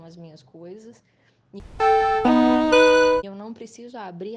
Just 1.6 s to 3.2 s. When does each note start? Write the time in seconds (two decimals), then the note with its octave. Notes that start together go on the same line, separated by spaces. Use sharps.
1.80 A4 G5
2.25 B3 D#4
2.72 B4 F#6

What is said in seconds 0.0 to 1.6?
as minhas coisas e